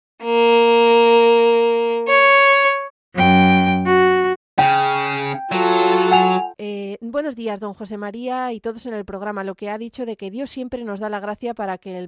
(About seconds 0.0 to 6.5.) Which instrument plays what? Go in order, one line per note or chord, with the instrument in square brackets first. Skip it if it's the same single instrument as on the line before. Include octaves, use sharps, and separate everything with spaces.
[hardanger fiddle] A#3
C#5
[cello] F#2 G5
F#4
[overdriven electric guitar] C#3 [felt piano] G5
[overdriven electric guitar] F#3 [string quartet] F4 A4
[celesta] F#5 G#5 F7